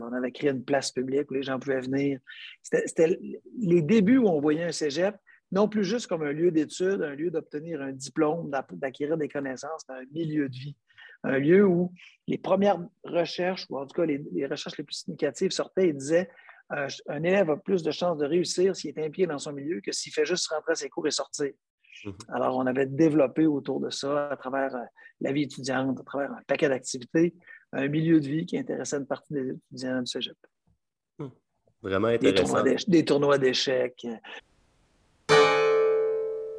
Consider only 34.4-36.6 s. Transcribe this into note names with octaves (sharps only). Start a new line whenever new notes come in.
A4 C5 D5 D#5 F#5 G#5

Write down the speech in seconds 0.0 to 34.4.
On avait créé une place publique où les gens pouvaient venir. C'était les débuts où on voyait un cégep, non plus juste comme un lieu d'études, un lieu d'obtenir un diplôme, d'acquérir des connaissances, mais un milieu de vie. Un lieu où les premières recherches, ou en tout cas les, recherches les plus significatives sortaient et disaient euh, un élève a plus de chances de réussir s'il est impliqué dans son milieu que s'il fait juste rentrer à ses cours et sortir. Mhm. Alors, on avait développé autour de ça, à travers euh, la vie étudiante, à travers un paquet d'activités, un milieu de vie qui intéressait une partie des étudiants du cégep. Hmm. Vraiment intéressant. Des tournois d'échecs, il